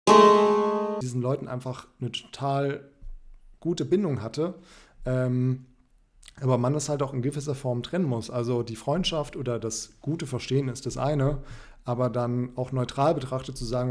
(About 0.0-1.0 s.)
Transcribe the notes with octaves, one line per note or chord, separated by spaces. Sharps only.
G#3 A3 D#5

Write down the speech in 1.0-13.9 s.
diesen Leuten einfach eine total gute Bindung hatte. Ähm, aber man es halt auch in gewisser Form trennen muss. Also die Freundschaft oder das gute Verstehen ist das eine, aber dann auch neutral betrachtet zu sagen,